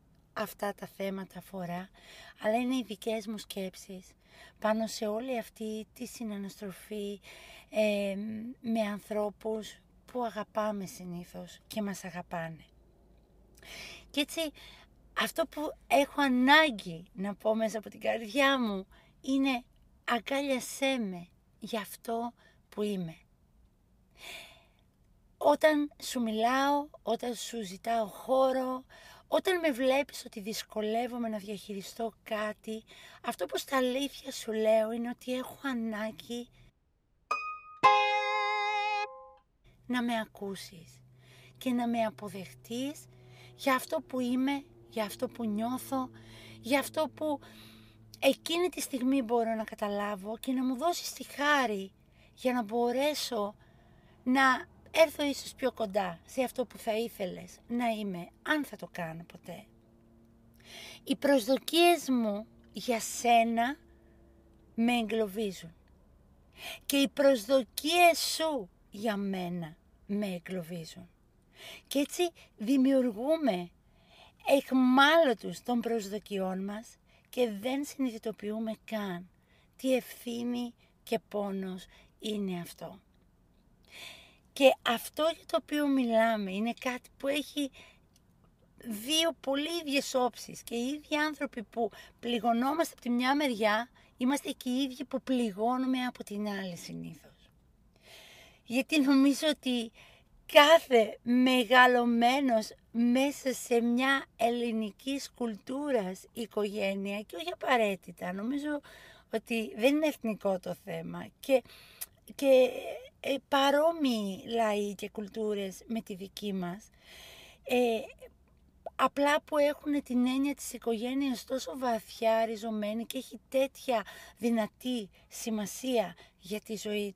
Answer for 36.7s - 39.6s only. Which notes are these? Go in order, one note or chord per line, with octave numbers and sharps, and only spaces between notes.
D#6
G#4 C5 G#5